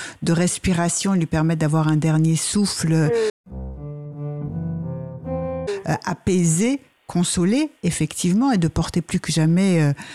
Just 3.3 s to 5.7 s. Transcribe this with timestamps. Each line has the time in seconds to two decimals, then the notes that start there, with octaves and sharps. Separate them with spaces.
3.48 C2
3.79 D3
4.14 D3
4.47 F#1 E3
4.81 C3
5.21 E2 C4